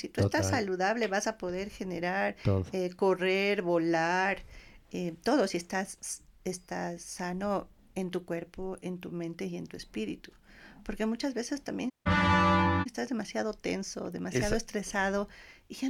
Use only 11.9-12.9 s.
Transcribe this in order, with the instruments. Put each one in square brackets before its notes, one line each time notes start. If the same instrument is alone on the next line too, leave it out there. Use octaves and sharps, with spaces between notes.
[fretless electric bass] F#2 [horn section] E3 D4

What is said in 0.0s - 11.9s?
si tú estás saludable, vas a poder generar, eh, correr, volar, eh, todo. Si estás, estás sano, en tu cuerpo, en tu mente y en tu espíritu. Porque muchas veces también